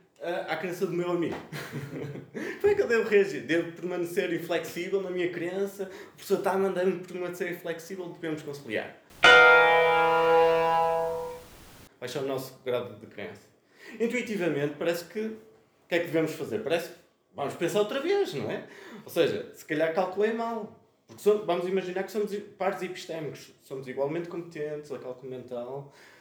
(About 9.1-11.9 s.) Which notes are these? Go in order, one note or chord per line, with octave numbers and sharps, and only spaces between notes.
E3 A#4 B4 D#5 F5 F#5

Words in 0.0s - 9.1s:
à crença do meu amigo? Como é que eu devo reagir? Devo permanecer inflexível na minha crença? O professor está a mandar-me permanecer inflexível? Devemos conciliar.